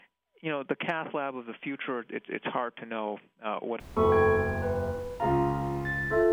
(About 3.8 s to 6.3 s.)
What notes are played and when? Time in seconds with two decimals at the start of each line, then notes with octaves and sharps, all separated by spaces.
3.97 F#1 E2 A4 B5 C#6
4.12 G5 G#6
4.62 B4
5.20 C#2 C#3 F4 A#5
5.85 A6
6.10 F4 A4 E5